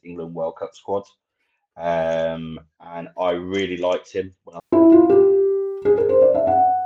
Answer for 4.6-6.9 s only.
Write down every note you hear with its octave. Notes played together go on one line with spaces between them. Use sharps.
E4
F4
G4
G#4
A#4
C5
D5
E5
F#5